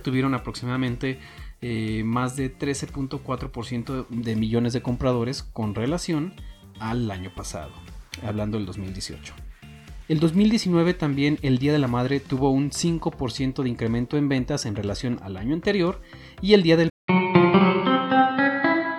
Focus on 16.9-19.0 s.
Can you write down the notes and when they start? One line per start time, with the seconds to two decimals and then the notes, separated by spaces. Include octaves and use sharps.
17.09 F#3
17.35 F3
17.54 G3
17.61 F#3
17.87 C4
18.11 C4
18.39 C#4
18.64 E4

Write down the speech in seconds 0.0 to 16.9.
tuvieron aproximadamente eh, más de 13.4% de millones de compradores con relación al año pasado, hablando del 2018. El 2019 también el Día de la Madre tuvo un 5% de incremento en ventas en relación al año anterior y el Día del